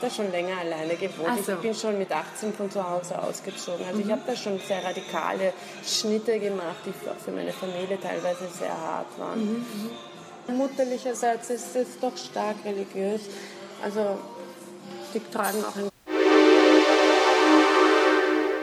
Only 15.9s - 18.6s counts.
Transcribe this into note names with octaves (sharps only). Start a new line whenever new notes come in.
D#4 F#4 G4 A4 C5 D5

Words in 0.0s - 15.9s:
da schon länger alleine gewohnt. So. Ich bin schon mit 18 von zu Hause ausgezogen. Also ich habe da schon sehr radikale Schnitte gemacht, die auch für meine Familie teilweise sehr hart waren. Mutterlicherseits ist es doch stark religiös. Also die tragen auch ein